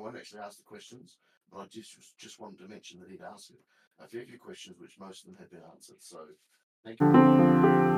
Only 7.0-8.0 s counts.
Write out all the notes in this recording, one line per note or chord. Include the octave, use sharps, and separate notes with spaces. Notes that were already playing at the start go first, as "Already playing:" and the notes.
Already playing: D3 F3 G4
C4
F3
G4